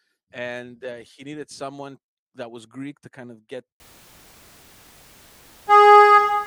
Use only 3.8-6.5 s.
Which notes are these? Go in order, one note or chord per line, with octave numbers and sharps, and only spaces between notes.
G#4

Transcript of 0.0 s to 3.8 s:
and uh, he needed someone that was Greek to kind of get